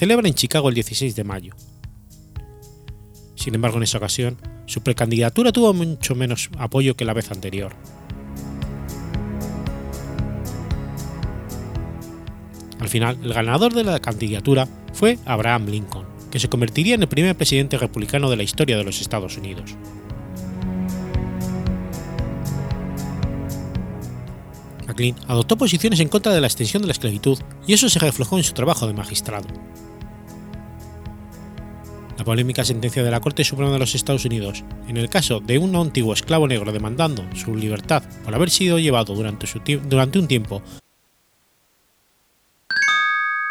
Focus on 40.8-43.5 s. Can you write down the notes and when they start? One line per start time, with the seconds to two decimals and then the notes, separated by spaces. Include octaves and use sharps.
42.71 G6
42.76 G#6
42.82 C#7
42.88 D#6